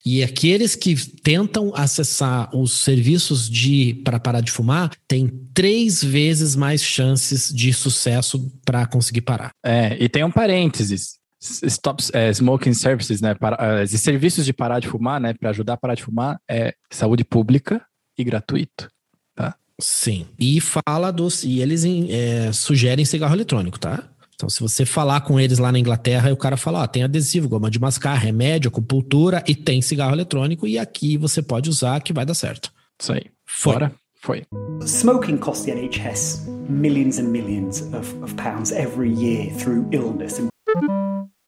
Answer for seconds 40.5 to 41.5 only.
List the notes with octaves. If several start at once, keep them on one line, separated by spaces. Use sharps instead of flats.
A4
F3
D4
G3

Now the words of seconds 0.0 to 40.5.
E aqueles que tentam acessar os serviços de para parar de fumar têm três vezes mais chances de sucesso para conseguir parar. É, e tem um parênteses. Stop é, Smoking Services, né? Para, uh, serviços de parar de fumar, né? Para ajudar a parar de fumar é saúde pública e gratuito, tá? Sim. E fala dos. E eles é, sugerem cigarro eletrônico, tá? Então, se você falar com eles lá na Inglaterra, o cara fala: ó, tem adesivo, goma de mascar, remédio, acupuntura e tem cigarro eletrônico, e aqui você pode usar que vai dar certo. Isso aí. Fora. Foi. Smoking costs the NHS millions and millions of, of pounds every year through illness and